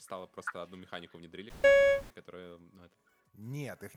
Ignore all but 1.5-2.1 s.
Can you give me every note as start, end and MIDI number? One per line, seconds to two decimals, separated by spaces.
1.64 1.95 73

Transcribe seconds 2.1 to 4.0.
которая... ну, это- Нет, их